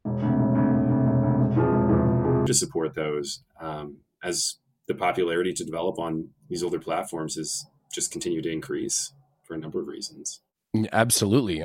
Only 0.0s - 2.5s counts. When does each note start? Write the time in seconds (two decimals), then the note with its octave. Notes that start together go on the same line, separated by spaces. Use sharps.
0.05 E1
0.22 D2 C3
0.39 E1
0.55 D2 C3
0.72 E1
0.89 D2 C3
1.06 E1
1.23 D2 C3
1.39 E1
1.56 E2 C3 F3 G#3
1.72 E1
1.88 E2 C3 F3 G#3
2.05 E1
2.23 C3 F3 G#3